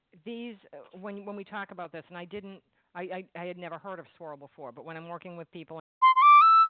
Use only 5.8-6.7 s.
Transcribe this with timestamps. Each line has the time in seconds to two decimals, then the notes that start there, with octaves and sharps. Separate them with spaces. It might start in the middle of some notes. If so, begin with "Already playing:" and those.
6.02 C6
6.16 C6
6.22 D6
6.41 E6